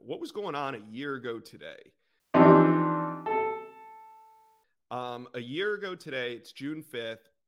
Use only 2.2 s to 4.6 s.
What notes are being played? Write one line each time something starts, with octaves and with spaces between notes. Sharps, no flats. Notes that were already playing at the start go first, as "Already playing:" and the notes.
E3 F3 C4 D4 D#4 G4
A4